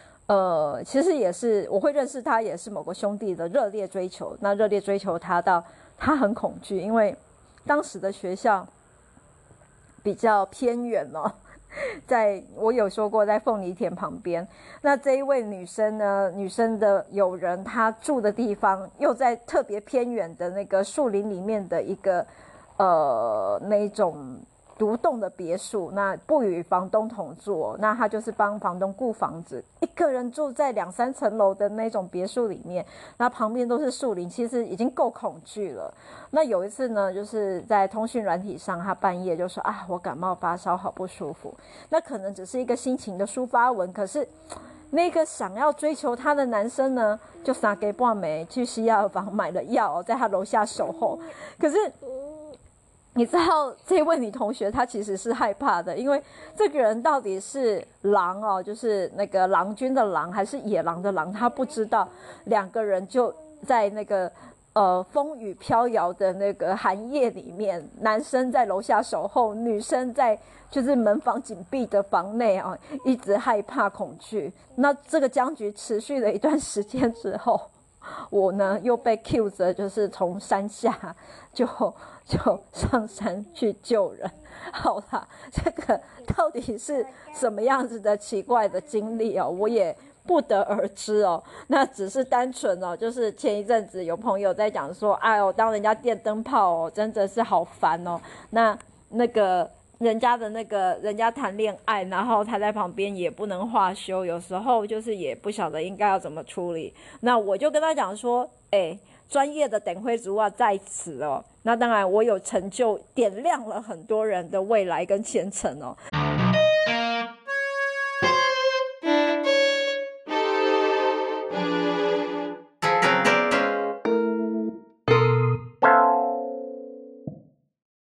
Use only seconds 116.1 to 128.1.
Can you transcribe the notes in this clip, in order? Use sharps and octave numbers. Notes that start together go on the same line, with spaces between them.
D2
B1
D#5
A#3
C#5
C5
D4 E4
C#5
D#4 G4 A4 C5
F3 D4 G#4 B4
F3 E4 G#4 A4
C#3 F#3 C4 G#4 A#4 B4
B3 E4 A#4 C5 D5
G#3 C#4 F4 B4 C5
A3 E4 A#4
B2 A4 A#4 C6 D#6
B3 C#4 A4 C5 E5 F5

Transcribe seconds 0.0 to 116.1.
呃，其实也是我会认识她，也是某个兄弟的热烈追求。那热烈追求她到她很恐惧，因为当时的学校比较偏远哦。在我有说过，在凤梨田旁边。那这一位女生呢？女生的友人，她住的地方又在特别偏远的那个树林里面的一个呃那种。独栋的别墅，那不与房东同住，那他就是帮房东雇房子，一个人住在两三层楼的那种别墅里面，那旁边都是树林，其实已经够恐惧了。那有一次呢，就是在通讯软体上，他半夜就说啊，我感冒发烧，好不舒服。那可能只是一个心情的抒发文，可是那个想要追求他的男生呢，就撒给半梅去西药房买了药，在他楼下守候，可是。你知道这位女同学她其实是害怕的，因为这个人到底是狼哦，就是那个郎君的狼，还是野狼的狼，她不知道。两个人就在那个呃，风雨飘摇的那个寒夜里面，男生在楼下守候，女生在就是门房紧闭的房内啊，一直害怕恐惧。那这个僵局持续了一段时间之后，我呢又被 cue 着，就是从山下 就就上山去救人。好啦，这个到底是什么样子的奇怪的经历哦？我也。不得而知哦，那只是单纯哦，就是前一阵子有朋友在讲说，哎呦，当人家电灯泡哦，真的是好烦哦。那那个人家的那个人家谈恋爱，然后他在旁边也不能话休，有时候就是也不晓得应该要怎么处理。那我就跟他讲说，哎。专业的电火族啊，在此哦。那当然，我有成就，点亮了很多人的未来跟前程哦。